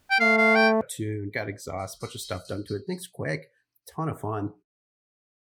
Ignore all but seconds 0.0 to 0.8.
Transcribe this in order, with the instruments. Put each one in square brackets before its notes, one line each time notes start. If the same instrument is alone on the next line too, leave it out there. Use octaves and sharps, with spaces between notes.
[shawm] G5
[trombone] A3 [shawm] F5
[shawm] F5
G5